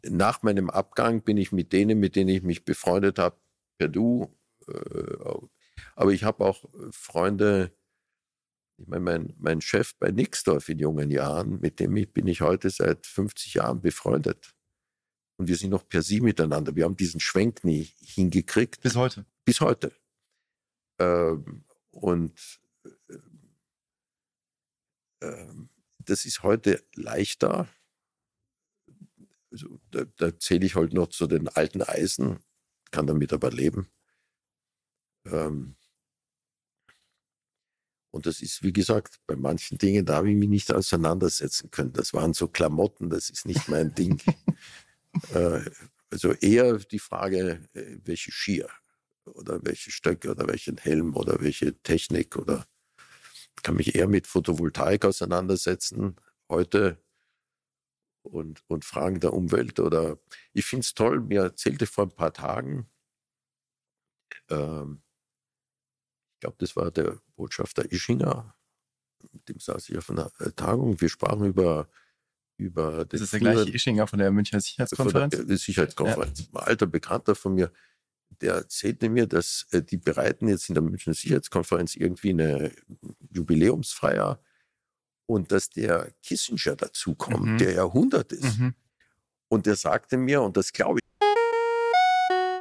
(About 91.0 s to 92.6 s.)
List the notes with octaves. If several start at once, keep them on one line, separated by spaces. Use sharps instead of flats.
G#4
A#4
A#4
F#5
F#4